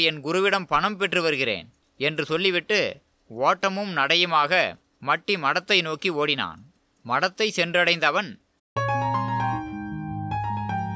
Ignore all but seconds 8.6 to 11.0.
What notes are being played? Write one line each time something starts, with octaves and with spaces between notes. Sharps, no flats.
A#2 C#5
G#5
C4
A#5
G3 C6
A#5
A#2
G5
D#4
G#3
D#3
G#2
G#2 G#5
A#5
G#3
G#5
F3 G5